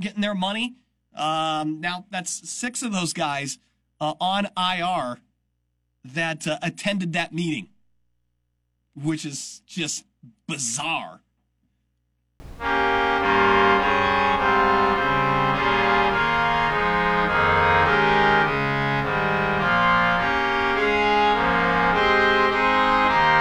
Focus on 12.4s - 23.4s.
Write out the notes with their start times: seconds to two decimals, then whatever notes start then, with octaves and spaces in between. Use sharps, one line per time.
12.59 A#3 C#4 G4
13.18 G2 G3 A#3 C#4 F4
13.77 G2 G3 C#4 G#4 C#5
14.35 G#2 G3 C4 F4
14.92 C#3 G3 C4
15.51 A#2 G3 C#4 F4 G#4
16.09 D#3 A#3 F4 G#4 C#5
16.67 F3 G#3 D#4
17.25 F2 D#3 A#3 D#4 G#4
17.83 D#3 G#3 C#4 G4 A#4
18.41 C#3 G#3 C#4
19.00 G#2 D#3 G3
19.57 A#2 F3 A#3 F4
20.16 A#3 C#4 G4 C#5
20.75 G#3 C#4 G#4 C#5 F5
21.33 G#2 F3 A#3 C#4
21.91 G#3 C4 G4 C5 D#5
22.49 G#3 C4 D#4 G#4 D#5
23.07 D#3 A#3 D#4 G4 C5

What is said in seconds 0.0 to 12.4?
getting their money? Um, now that's six of those guys uh, on IR that uh, attended that meeting, which is just bizarre.